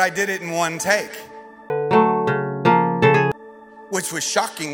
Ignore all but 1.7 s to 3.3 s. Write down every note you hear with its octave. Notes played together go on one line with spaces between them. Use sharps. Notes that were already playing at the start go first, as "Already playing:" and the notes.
Already playing: D3 B4
F#3 A3
C#3
F3 A#3
C#3 A4
G#4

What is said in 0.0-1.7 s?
I did it in one take,